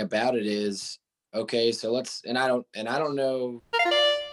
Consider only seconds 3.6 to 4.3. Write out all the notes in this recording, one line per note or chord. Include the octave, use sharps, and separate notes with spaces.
A#4
F5
F4
D5